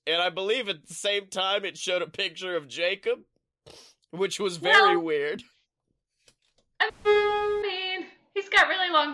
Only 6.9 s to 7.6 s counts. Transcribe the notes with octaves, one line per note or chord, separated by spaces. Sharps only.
G#4